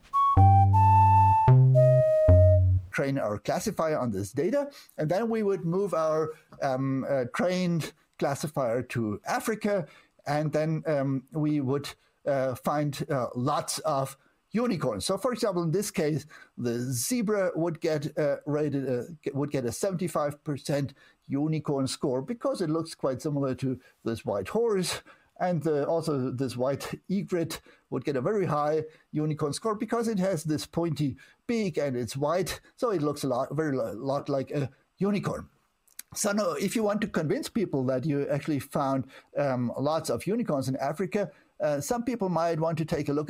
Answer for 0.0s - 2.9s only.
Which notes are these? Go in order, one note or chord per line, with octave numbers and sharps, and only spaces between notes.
C#6
G2 G5
A5
C3
D#5
F#2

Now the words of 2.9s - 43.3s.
train our classifier on this data. And then we would move our um, uh, trained classifier to Africa. And then um, we would uh, find uh, lots of unicorns. So, for example, in this case, the zebra would get uh, rated uh, would get a 75% unicorn score because it looks quite similar to this white horse. And uh, also, this white egret would get a very high unicorn score because it has this pointy beak and it's white, so it looks a lot, very lot like a unicorn. So, if you want to convince people that you actually found um, lots of unicorns in Africa, uh, some people might want to take a look